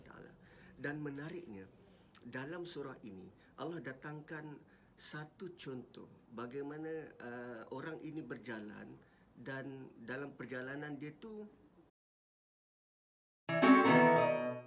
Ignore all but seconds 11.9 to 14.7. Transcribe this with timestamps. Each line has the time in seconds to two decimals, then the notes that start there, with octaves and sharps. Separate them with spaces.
13.49 E3
13.62 G#3 C4 C#4 F#4 A4 G5
13.84 D#3 E3 B3 A4 A#4 F#5
14.16 B2 D#5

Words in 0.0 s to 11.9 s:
Taala. Dan menariknya dalam surah ini Allah datangkan satu contoh bagaimana uh, orang ini berjalan dan dalam perjalanan dia tu